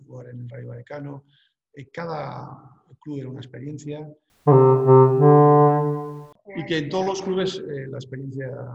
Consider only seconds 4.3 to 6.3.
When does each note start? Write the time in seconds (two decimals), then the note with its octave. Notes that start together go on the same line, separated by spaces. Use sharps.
4.47 D3
4.51 C3
4.83 C3
5.14 D3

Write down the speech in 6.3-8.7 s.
y que en todos los clubes eh, la experiencia